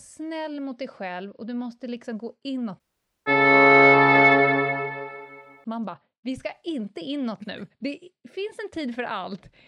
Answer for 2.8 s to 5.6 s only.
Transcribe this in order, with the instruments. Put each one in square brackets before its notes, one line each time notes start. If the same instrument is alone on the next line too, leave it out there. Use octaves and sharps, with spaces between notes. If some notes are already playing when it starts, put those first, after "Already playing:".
[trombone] C#3 [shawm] A4